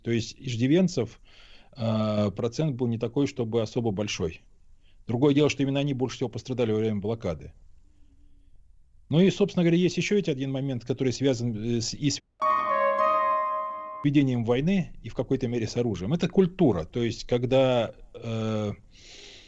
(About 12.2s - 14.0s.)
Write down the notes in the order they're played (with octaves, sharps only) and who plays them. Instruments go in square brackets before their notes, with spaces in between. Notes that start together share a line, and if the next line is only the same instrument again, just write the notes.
[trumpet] D#5 [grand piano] C#6
[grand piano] C6
C#6
[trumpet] C#5
[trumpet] D#5 [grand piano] C6